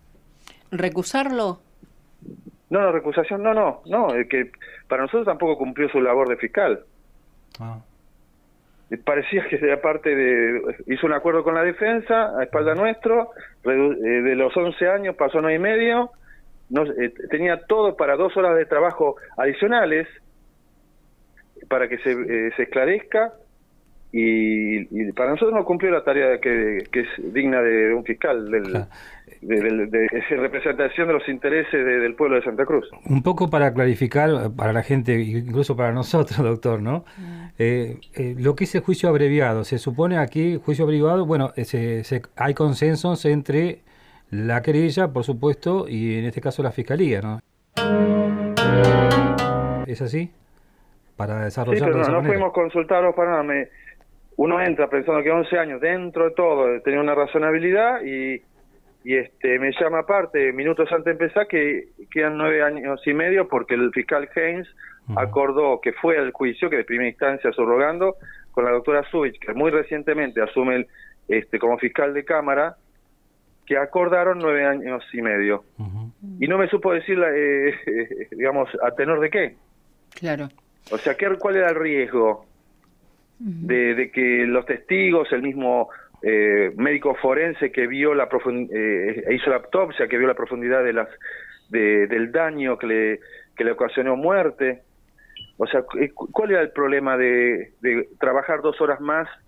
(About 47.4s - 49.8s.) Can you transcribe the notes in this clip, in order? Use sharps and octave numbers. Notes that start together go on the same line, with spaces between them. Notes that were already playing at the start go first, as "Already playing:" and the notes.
G2 D#3 G#3 A#3
B1 B2 G3 A#3 B3 D4
C4
C#4
C2 C3 D#3 B3